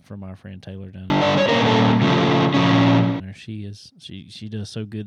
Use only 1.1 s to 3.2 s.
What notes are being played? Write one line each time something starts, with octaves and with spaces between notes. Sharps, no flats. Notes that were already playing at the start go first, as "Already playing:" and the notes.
Already playing: D3 G3 D4
D5
C#5
A#2 G3 A#3 C#4 A#4
A4
C#3 F3 A3
A#2 F3 C#4